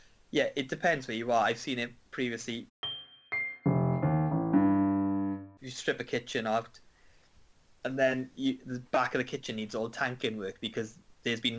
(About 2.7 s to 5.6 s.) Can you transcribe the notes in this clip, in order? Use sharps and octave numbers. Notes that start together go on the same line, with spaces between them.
G7
C7
F1
D#2
A1
G2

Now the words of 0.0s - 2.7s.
yeah, it depends where you are. I've seen it previously.